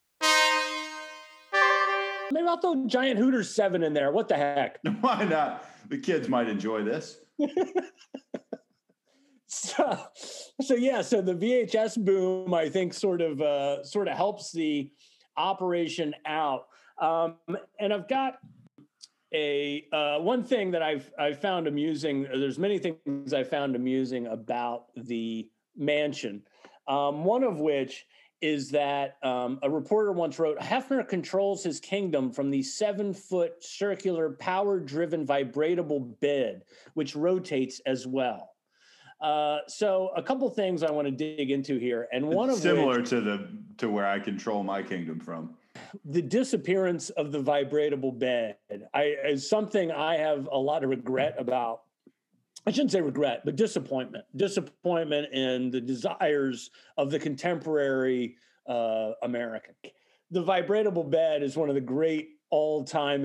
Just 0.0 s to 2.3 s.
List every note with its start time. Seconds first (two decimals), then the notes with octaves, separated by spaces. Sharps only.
0.22 D#4 C5
1.53 G4 D5
1.62 C5
1.70 D5
1.87 G4